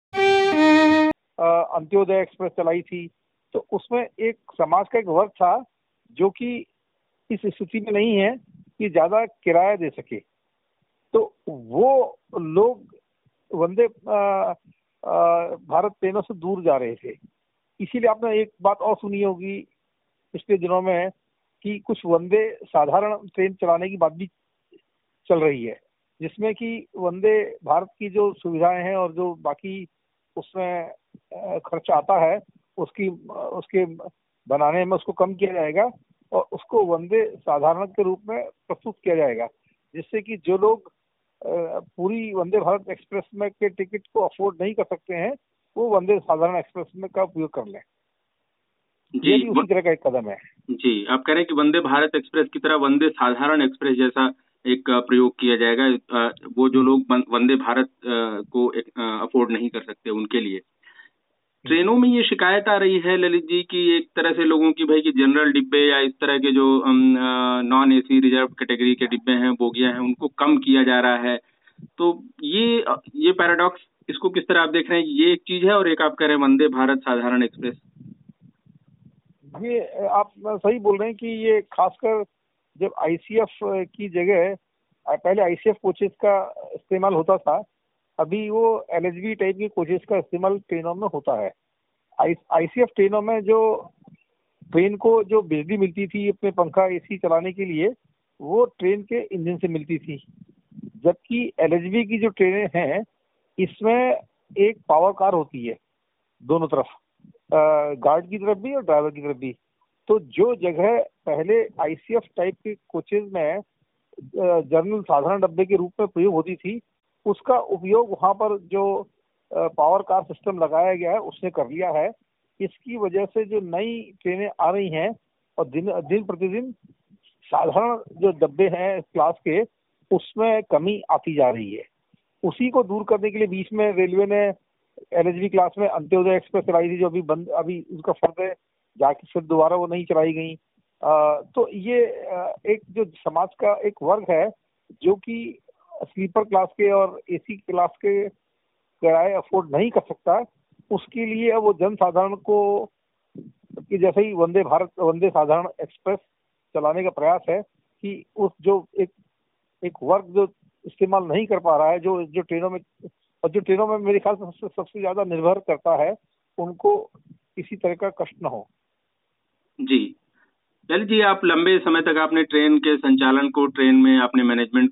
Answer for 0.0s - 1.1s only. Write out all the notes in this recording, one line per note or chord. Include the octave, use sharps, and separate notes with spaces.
G4
D#4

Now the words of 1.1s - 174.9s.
अंत्योदय एक्सप्रेस चलाई थी तो उसमें एक समाज का एक वर्ग था जो कि इस स्थिति में नहीं है। कि ज़्यादा किराया दे सके। तो वो लोग वंदे भारत ट्रेनों से दूर जा रहे थे। इसीलिए आपने एक बात और सुनी होगी पिछले दिनों में कि कुछ वंदे साधारण ट्रेन चलाने की बात भी चल रही है, जिसमें कि वंदे भारत की जो सुविधाएँ हैं और जो बाकी उसमें खर्च आता है, उसकी, उसके बनाने में उसको कम किया जाएगा। उसको वंदे साधारण के रूप में प्रस्तुत किया जाएगा जिससे कि जो लोग पूरी वंदे भारत एक्सप्रेस में के टिकट को अफोर्ड नहीं कर सकते हैं वो वंदे साधारण एक्सप्रेस में का उपयोग कर लें। जी उसी तरह का एक कदम है। जी आप कह रहे हैं कि वंदे भारत एक्सप्रेस की तरह वंदे साधारण एक्सप्रेस जैसा एक प्रयोग किया जाएगा वो जो लोग वंदे भारत को अफोर्ड नहीं कर सकते उनके लिए। ट्रेनों में ये शिकायत आ रही है ललित जी की एक तरह से लोगों की भाई कि जनरल डिब्बे या इस तरह के जो नॉन एसी रिज़र्व कैटेगरी के डिब्बे हैं, बोगियाँ हैं, उनको कम किया जा रहा है। तो ये ये पैराडॉक्स इसको किस तरह आप देख रहे हैं? ये एक चीज़ है और एक आप कह रहे हैं, वंदे भारत साधारण एक्सप्रेस ये, आप सही बोल रहे हैं कि ये खासकर जब आईसीएफ की जगह, पहले आईसीएफ कोचेस का इस्तेमाल होता था अभी वो एल टाइप की कोचेस का इस्तेमाल ट्रेनों में होता है। आई सी ट्रेनों में जो ट्रेन को जो बिजली मिलती थी अपने पंखा एसी चलाने के लिए, वो ट्रेन के इंजन से मिलती थी। जबकि एल की जो ट्रेनें हैं, इसमें एक पावर कार होती है, दोनों तरफ़। गार्ड की तरफ़ भी और ड्राइवर की तरफ़ भी। तो जो जगह पहले आईसीएफ टाइप के कोचेज में जर्नल साधारण डब्बे के रूप में प्रयोग होती थी उसका उपयोग वहाँ पर जो पावर कार सिस्टम लगाया गया है, उसने कर लिया है। इसकी वजह से जो नई ट्रेनें आ रही हैं और दिन दिन प्रतिदिन साधारण जो डब्बे हैं क्लास के, उसमें कमी आती जा रही है। उसी को दूर करने के लिए बीच में रेलवे ने एल क्लास में अंत्योदय एक्सप्रेस चलाई थी, जो अभी बंद, अभी उसका फर्द है, जाके फिर दोबारा वो नहीं चलाई गई। तो ये एक जो समाज का एक वर्ग है, जो कि स्लीपर क्लास के और एसी क्लास के किराए अफोर्ड नहीं कर सकता, उसके लिए वो जन साधारण को, कि जैसे ही वंदे भारत, वंदे साधारण एक्सप्रेस चलाने का प्रयास है कि उस जो एक एक वर्ग जो इस्तेमाल नहीं कर पा रहा है, जो जो ट्रेनों में, और जो ट्रेनों में मेरे ख्याल से सबसे सबसे ज़्यादा निर्भर करता है, उनको किसी तरह का कष्ट न हो। जी। ललित जी, आप लंबे समय तक आपने ट्रेन के संचालन को, ट्रेन में आपने मैनेजमेंट